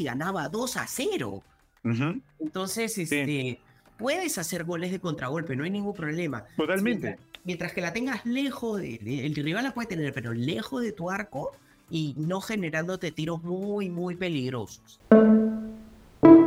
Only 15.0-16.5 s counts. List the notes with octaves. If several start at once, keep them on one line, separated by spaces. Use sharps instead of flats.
A3
D3 E4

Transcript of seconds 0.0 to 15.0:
ganaba 2 a 0. Entonces, este, puedes hacer goles de contragolpe, no hay ningún problema. Totalmente. Mientras, que la tengas lejos, de, el rival la puede tener, pero lejos de tu arco, y no generándote tiros muy, muy peligrosos.